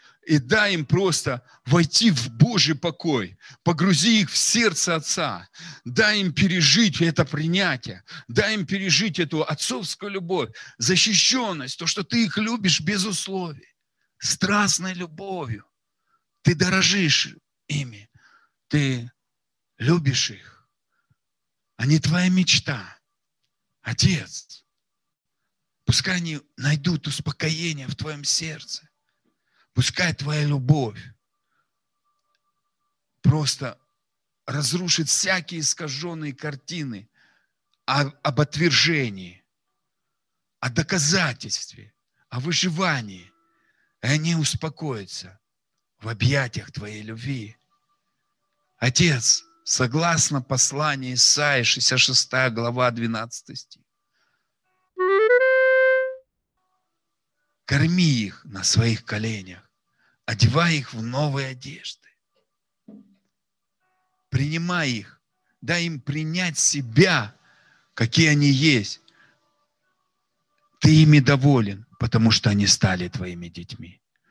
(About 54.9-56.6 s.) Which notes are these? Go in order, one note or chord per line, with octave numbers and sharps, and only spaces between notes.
F#4
G4
A4
B4
C5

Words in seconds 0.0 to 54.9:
и дай им просто войти в Божий покой, погрузи их в сердце Отца, дай им пережить это принятие, дай им пережить эту отцовскую любовь, защищенность, то, что ты их любишь без условий, страстной любовью. Ты дорожишь ими, ты любишь их. Они твоя мечта. Отец, пускай они найдут успокоение в твоем сердце Пускай твоя любовь просто разрушит всякие искаженные картины об отвержении, о доказательстве, о выживании. И они успокоятся в объятиях Твоей любви. Отец, согласно посланию Исаии, 66 глава, 12 стих,